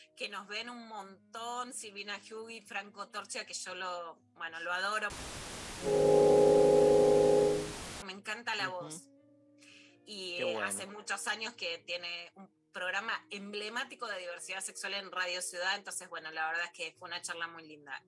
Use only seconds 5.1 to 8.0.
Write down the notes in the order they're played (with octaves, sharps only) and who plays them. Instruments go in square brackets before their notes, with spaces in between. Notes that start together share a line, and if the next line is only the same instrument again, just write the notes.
[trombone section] D#3 F#3 B3 C4 G#4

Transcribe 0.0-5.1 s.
que nos ven un montón, Silvina Hughie, Franco Torcha, que yo lo, bueno, lo adoro,